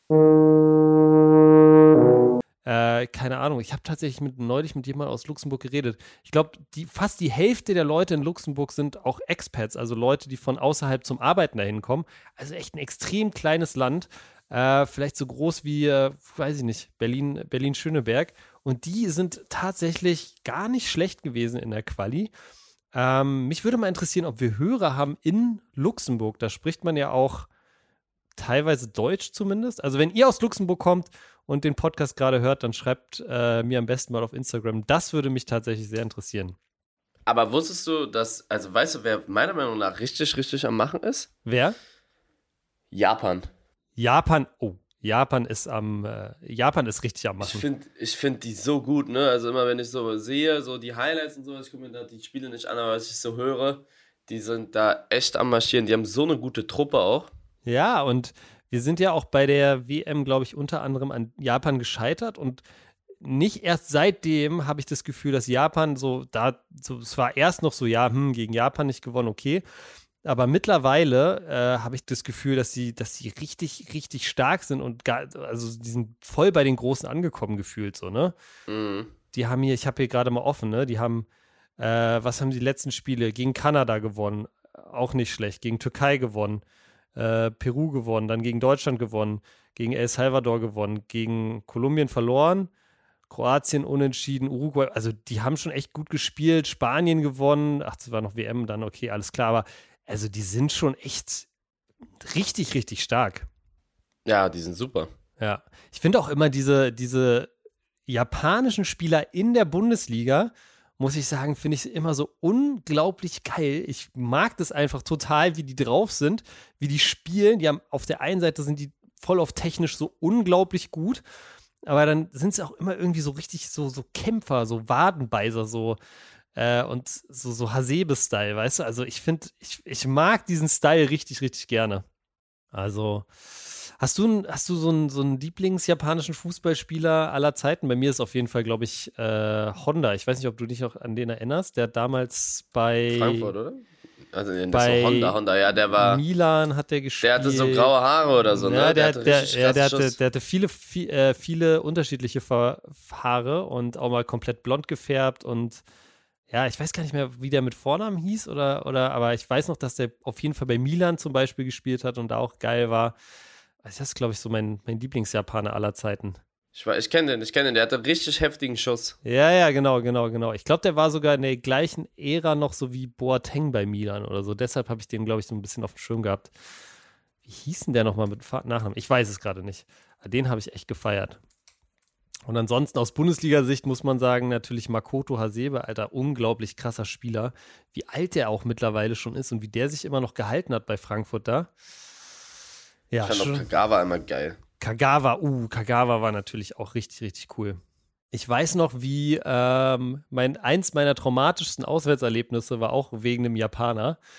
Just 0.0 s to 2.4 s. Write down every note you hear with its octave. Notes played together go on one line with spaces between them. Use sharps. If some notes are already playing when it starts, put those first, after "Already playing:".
D#3
B2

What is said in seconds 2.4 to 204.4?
äh, keine Ahnung, ich habe tatsächlich mit, neulich mit jemandem aus Luxemburg geredet. Ich glaube, die, fast die Hälfte der Leute in Luxemburg sind auch Expats, also Leute, die von außerhalb zum Arbeiten dahin kommen. Also echt ein extrem kleines Land. Äh, vielleicht so groß wie, äh, weiß ich nicht, Berlin, Berlin-Schöneberg. Und die sind tatsächlich gar nicht schlecht gewesen in der Quali. Ähm, mich würde mal interessieren, ob wir Hörer haben in Luxemburg. Da spricht man ja auch teilweise Deutsch zumindest. Also wenn ihr aus Luxemburg kommt und den Podcast gerade hört, dann schreibt äh, mir am besten mal auf Instagram. Das würde mich tatsächlich sehr interessieren. Aber wusstest du, dass, also weißt du, wer meiner Meinung nach richtig, richtig am Machen ist? Wer? Japan. Japan, oh, Japan ist am, äh, Japan ist richtig am Machen. Ich finde ich find die so gut, ne? Also immer wenn ich so sehe, so die Highlights und so, ich gucke mir da die Spiele nicht an, aber was ich so höre, die sind da echt am Marschieren. Die haben so eine gute Truppe auch. Ja, und wir sind ja auch bei der WM, glaube ich, unter anderem an Japan gescheitert und nicht erst seitdem habe ich das Gefühl, dass Japan so, da, so, es war erst noch so, ja, hm, gegen Japan nicht gewonnen, okay. Aber mittlerweile äh, habe ich das Gefühl, dass sie, dass sie richtig, richtig stark sind und gar, also die sind voll bei den Großen angekommen gefühlt, so, ne? Mhm. Die haben hier, ich habe hier gerade mal offen, ne? Die haben, äh, was haben die letzten Spiele? Gegen Kanada gewonnen, auch nicht schlecht, gegen Türkei gewonnen, äh, Peru gewonnen, dann gegen Deutschland gewonnen, gegen El Salvador gewonnen, gegen Kolumbien verloren, Kroatien unentschieden, Uruguay, also die haben schon echt gut gespielt, Spanien gewonnen, ach, das war noch WM, dann okay, alles klar, aber also die sind schon echt richtig, richtig stark. Ja, die sind super. Ja, ich finde auch immer diese, diese japanischen Spieler in der Bundesliga, muss ich sagen, finde ich immer so unglaublich geil. Ich mag das einfach total, wie die drauf sind, wie die spielen. Die haben auf der einen Seite sind die voll auf technisch so unglaublich gut, aber dann sind sie auch immer irgendwie so richtig so, so Kämpfer, so Wadenbeißer, so äh, und so, so Hasebe-Style, weißt du? Also ich finde, ich, ich mag diesen Style richtig, richtig gerne. Also, hast du, hast du so einen, so einen Lieblingsjapanischen Fußballspieler aller Zeiten? Bei mir ist auf jeden Fall, glaube ich, äh, Honda. Ich weiß nicht, ob du dich noch an den erinnerst, der damals bei Frankfurt, oder? Also das bei Honda, Honda, ja, der war. Milan hat der gespielt. Der hatte so graue Haare oder so, ne? Ja, der, der, hatte, der, der, hatte, der hatte viele, viel, äh, viele unterschiedliche Haare und auch mal komplett blond gefärbt und ja, ich weiß gar nicht mehr, wie der mit Vornamen hieß oder, oder, aber ich weiß noch, dass der auf jeden Fall bei Milan zum Beispiel gespielt hat und da auch geil war. Das ist, glaube ich, so mein, mein Lieblingsjapaner aller Zeiten. Ich, ich kenne den, ich kenne den, der hatte richtig heftigen Schuss. Ja, ja, genau, genau, genau. Ich glaube, der war sogar in der gleichen Ära noch so wie Boateng bei Milan oder so. Deshalb habe ich den, glaube ich, so ein bisschen auf dem Schirm gehabt. Wie hieß denn der nochmal mit Nachnamen? Ich weiß es gerade nicht. Den habe ich echt gefeiert. Und ansonsten aus Bundesliga-Sicht muss man sagen, natürlich Makoto Hasebe, alter, unglaublich krasser Spieler. Wie alt der auch mittlerweile schon ist und wie der sich immer noch gehalten hat bei Frankfurt da. Ja, ich fand auch Kagawa immer geil. Kagawa, uh, Kagawa war natürlich auch richtig, richtig cool. Ich weiß noch, wie ähm, mein eins meiner traumatischsten Auswärtserlebnisse war auch wegen einem Japaner.